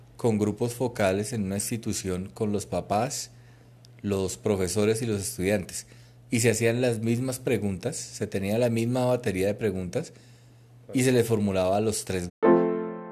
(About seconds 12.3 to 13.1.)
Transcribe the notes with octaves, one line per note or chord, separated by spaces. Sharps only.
F3 A3 C4 F4 A4